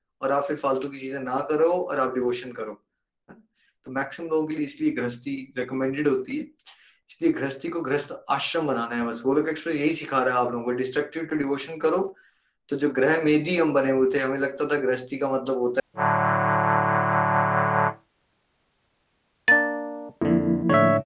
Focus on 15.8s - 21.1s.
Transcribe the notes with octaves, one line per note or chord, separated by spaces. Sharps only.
A2 D3 F#3
A#3 D4 A6
F2 D3 F3 A#3 E4
A2 D3 C#5 E5